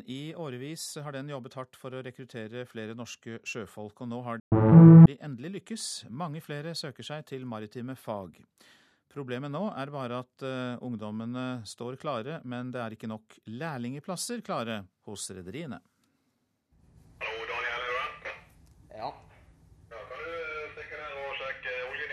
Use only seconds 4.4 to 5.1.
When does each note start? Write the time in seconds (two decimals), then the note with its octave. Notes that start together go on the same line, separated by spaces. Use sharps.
4.52 A2
4.72 E3